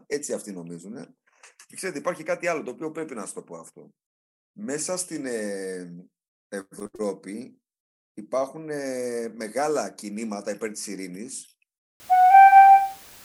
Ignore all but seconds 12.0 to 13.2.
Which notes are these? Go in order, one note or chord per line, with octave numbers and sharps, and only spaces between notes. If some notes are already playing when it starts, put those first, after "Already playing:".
F#5
G5
G5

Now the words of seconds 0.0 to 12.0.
Έτσι αυτοί νομίζουν. Και ξέρετε, υπάρχει κάτι άλλο το οποίο πρέπει να σα το πω αυτό. Μέσα στην ε, Ευρώπη υπάρχουν ε, μεγάλα κινήματα υπέρ της ειρήνης